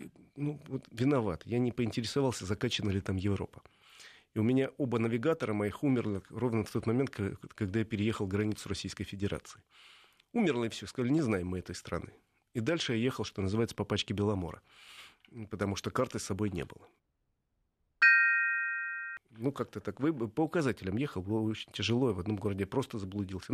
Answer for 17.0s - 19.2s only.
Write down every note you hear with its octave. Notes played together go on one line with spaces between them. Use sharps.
F6 G6 A#6 D#7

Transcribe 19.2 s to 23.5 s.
Ну, как-то так. Вы по указателям ехал, было очень тяжело, я в одном городе просто заблудился.